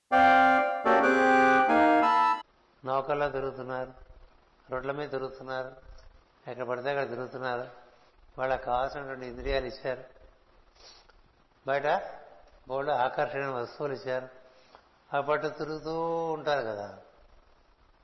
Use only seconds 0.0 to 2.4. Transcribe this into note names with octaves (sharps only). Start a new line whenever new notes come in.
C4 D5 F5 G5
A#3 C#4 F#4 G4 A4 D5
C4 G4 G#4 D6 F#6
A#3 D#4 F5 G#5
A5 B5 E6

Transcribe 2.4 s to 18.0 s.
నౌకల్లో తిరుగుతున్నారు. రోడ్ల మీద తిరుగుతున్నారు. ఎక్కడ పడితే అక్కడ తిరుగుతున్నారు. వాళ్ళకి కావాల్సినటువంటి ఇంద్రియాలు ఇచ్చారు. బయట బోళ్ళు ఆకర్షణ వస్తువులు ఇచ్చారు. ఆ పట్టు తిరుగుతూ ఉంటారు కదా.